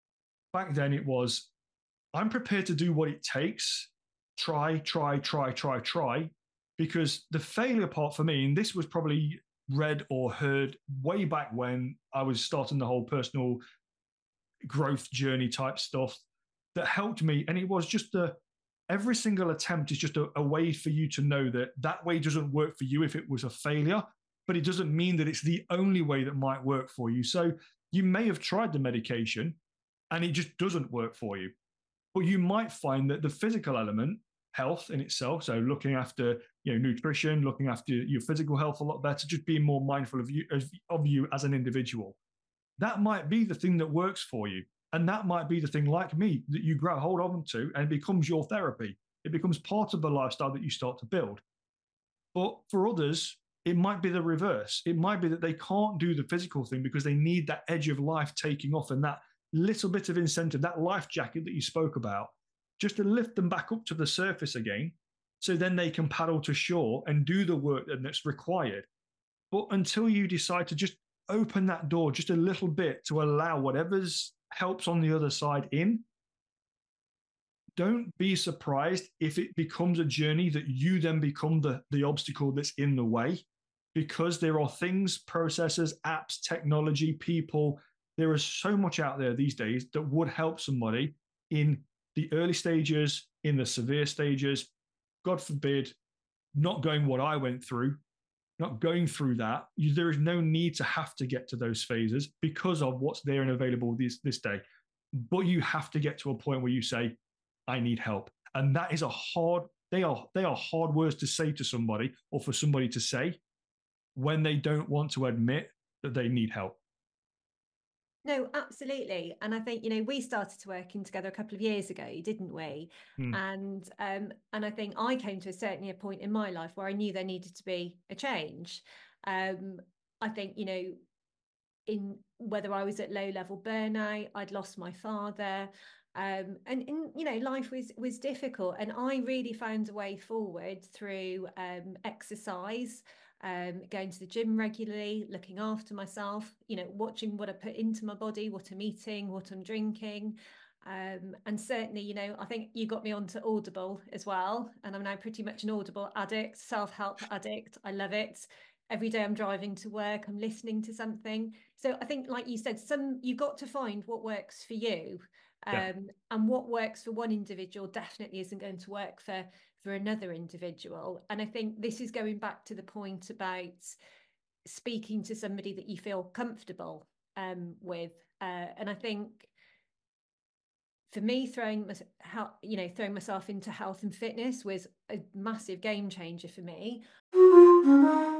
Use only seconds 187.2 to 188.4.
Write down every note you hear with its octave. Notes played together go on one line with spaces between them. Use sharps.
F#4
F4
C#4
D#4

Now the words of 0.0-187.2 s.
back then it was, I'm prepared to do what it takes, try, try, try, try, try. Because the failure part for me, and this was probably read or heard way back when I was starting the whole personal growth journey type stuff that helped me. And it was just a, every single attempt is just a, a, way for you to know that that way doesn't work for you if it was a failure, but it doesn't mean that it's the only way that might work for you. So you may have tried the medication and it just doesn't work for you. But you might find that the physical element, health in itself, so looking after you know nutrition, looking after your physical health a lot better, just being more mindful of you of, you as an individual, that might be the thing that works for you. And that might be the thing, like me, that you grab hold on to and becomes your therapy. It becomes part of the lifestyle that you start to build. But for others, it might be the reverse. It might be that they can't do the physical thing because they need that edge of life taking off and that little bit of incentive, that life jacket that you spoke about, just to lift them back up to the surface again. So then they can paddle to shore and do the work that's required. But until you decide to just open that door just a little bit to allow whatever's helps on the other side in, don't be surprised if it becomes a journey that you then become the, the obstacle that's in the way because there are things, processes, apps, technology, people there is so much out there these days that would help somebody in the early stages, in the severe stages. God forbid, not going what I went through, not going through that. You, there is no need to have to get to those phases because of what's there and available this, this day. But you have to get to a point where you say, I need help. And that is a hard, they are they are hard words to say to somebody or for somebody to say when they don't want to admit that they need help. No, absolutely. And I think, you know, we started to working together a couple of years ago, didn't we? Mm. And um, and I think I came to a certain a point in my life where I knew there needed to be a change. Um, I think, you know, in whether I was at low level burnout, I'd lost my father, um, and, and you know life was was difficult. And i really found a way forward through um, exercise um, going to the gym regularly looking after myself you know watching what i put into my body what i'm eating what i'm drinking. Um, and certainly you know i think you got me onto audible as well and i'm now pretty much an audible addict self-help addict. I love it every day i'm driving to work i'm listening to something so i think like you said some you got to find what works for you um, yeah. and what works for one individual definitely isn't going to work for for another individual and i think this is going back to the point about speaking to somebody that you feel comfortable um, with uh, and i think for me throwing my, you know throwing myself into health and fitness was a massive game changer for me